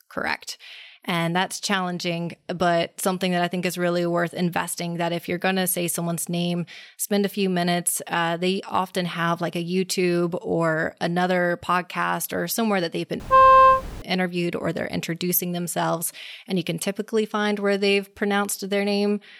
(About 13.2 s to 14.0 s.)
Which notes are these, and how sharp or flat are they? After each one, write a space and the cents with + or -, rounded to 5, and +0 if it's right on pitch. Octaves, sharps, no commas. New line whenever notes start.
C5 +10